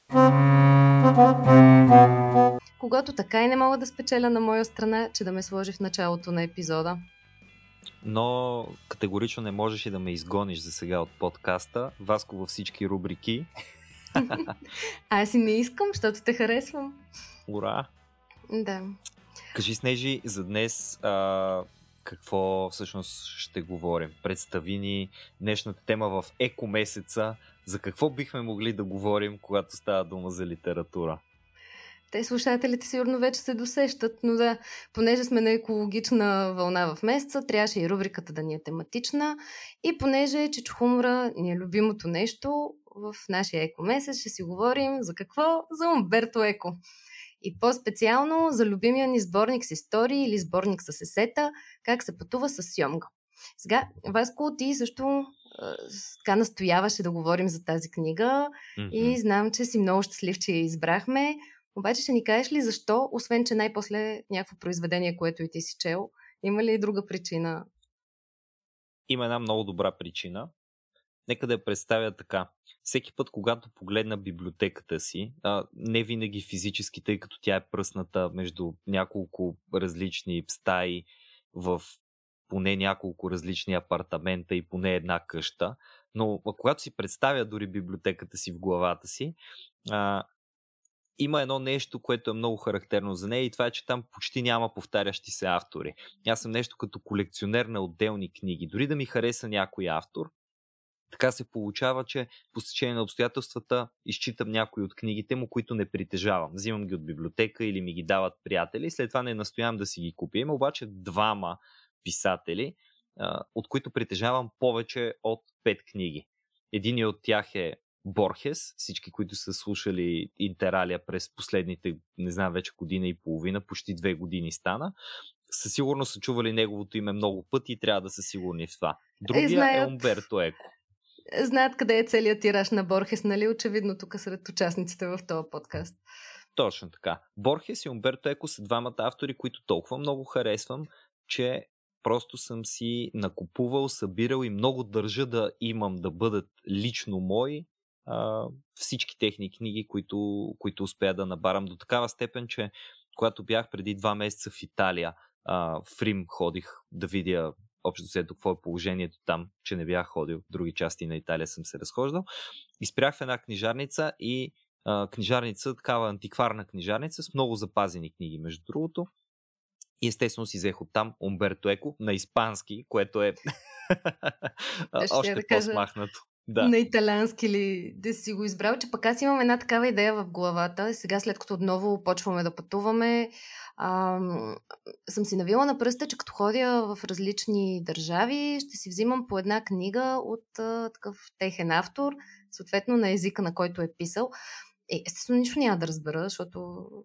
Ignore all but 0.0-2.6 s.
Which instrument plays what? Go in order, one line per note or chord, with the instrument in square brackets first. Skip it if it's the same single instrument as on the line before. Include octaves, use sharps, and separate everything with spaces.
[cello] C#3 [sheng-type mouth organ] C4
[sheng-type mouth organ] C4
B3
C4
[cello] C3 [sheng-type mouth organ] C4
[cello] B2 [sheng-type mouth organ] B3
[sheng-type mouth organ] B3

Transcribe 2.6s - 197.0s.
когато така и не мога да спечеля на моя страна, че да ме сложи в началото на епизода. Но категорично не можеш и да ме изгониш за сега от подкаста. Васко във всички рубрики. Аз и не искам, защото те харесвам. Ура! Да. Кажи, Снежи, за днес а, какво всъщност ще говорим? Представи ни днешната тема в еко месеца. За какво бихме могли да говорим, когато става дума за литература? Те слушателите сигурно вече се досещат, но да, понеже сме на екологична вълна в месеца, трябваше и рубриката да ни е тематична и понеже че хумора ни е любимото нещо, в нашия еко месец ще си говорим за какво? За Умберто Еко. И по-специално за любимия ни сборник с истории или сборник с есета, как се пътува с Сьомга. Сега, Васко, ти също така настояваше да говорим за тази книга mm-hmm. и знам, че си много щастлив, че я избрахме. Обаче ще ни кажеш ли защо, освен че най-после някакво произведение, което и ти си чел, има ли и друга причина? Има една много добра причина. Нека да я представя така. Всеки път, когато погледна библиотеката си, а, не винаги физически, тъй като тя е пръсната между няколко различни стаи в поне няколко различни апартамента и поне една къща, но когато си представя дори библиотеката си в главата си, а, има едно нещо, което е много характерно за нея и това е, че там почти няма повтарящи се автори. Аз съм нещо като колекционер на отделни книги. Дори да ми хареса някой автор, така се получава, че по стечение на обстоятелствата изчитам някои от книгите му, които не притежавам. Взимам ги от библиотека или ми ги дават приятели, след това не настоявам да си ги купя. Има обаче двама писатели, от които притежавам повече от пет книги. Един от тях е Борхес, всички, които са слушали Интералия през последните, не знам, вече година и половина, почти две години стана, със сигурност са чували неговото име много пъти и трябва да са сигурни в това. Другия е, знаят, е Умберто Еко. Знаят къде е целият тираж на Борхес, нали? Очевидно тук сред участниците в този подкаст. Точно така. Борхес и Умберто Еко са двамата автори, които толкова много харесвам, че просто съм си накупувал, събирал и много държа да имам да бъдат лично мои а, всички техни книги, които, които успея да набарам до такава степен, че когато бях преди два месеца в Италия, а, в Рим ходих да видя общо взето какво е положението там, че не бях ходил в други части на Италия съм се разхождал. Изпрях в една книжарница и а, книжарница, такава антикварна книжарница с много запазени книги, между другото. И естествено си взех оттам Умберто Еко на испански, което е още да по-смахнато. Да. На италиански ли да си го избрал, че пък аз имам една такава идея в главата. Сега, след като отново почваме да пътуваме, ам, съм си навила на пръста, че като ходя в различни държави, ще си взимам по една книга от а, такъв техен автор, съответно на езика, на който е писал. Е, естествено, нищо няма да разбера, защото